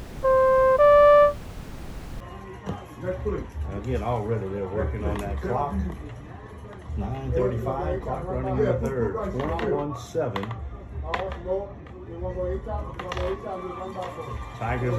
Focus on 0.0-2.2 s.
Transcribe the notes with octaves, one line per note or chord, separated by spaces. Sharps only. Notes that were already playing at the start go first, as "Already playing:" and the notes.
C5
D5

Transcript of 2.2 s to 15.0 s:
And again, already they're working on that clock. 9.35, clock running in the third, 21 7. Tigers